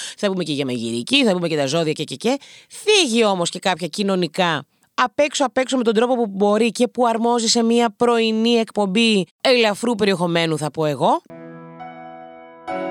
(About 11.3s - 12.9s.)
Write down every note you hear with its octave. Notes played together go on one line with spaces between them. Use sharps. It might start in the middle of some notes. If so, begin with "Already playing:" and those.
Already playing: E3 B3 E4
F#5
F#3 C#4 E4 F#5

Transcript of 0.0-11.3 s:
θα πούμε και για μαγειρική, θα πούμε και τα ζώδια και και και. Θίγει όμως και κάποια κοινωνικά απ' έξω απ' έξω με τον τρόπο που μπορεί και που αρμόζει σε μια πρωινή εκπομπή ελαφρού περιεχομένου, θα πω εγώ.